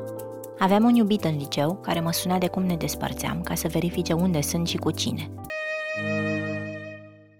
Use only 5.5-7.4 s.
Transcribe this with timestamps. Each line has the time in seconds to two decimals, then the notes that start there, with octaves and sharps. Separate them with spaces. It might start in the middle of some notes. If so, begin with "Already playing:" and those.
Already playing: D#5
5.96 G#2 D#3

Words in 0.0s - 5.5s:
Aveam un iubit în liceu care mă suna de cum ne despărțeam ca să verifice unde sunt și cu cine.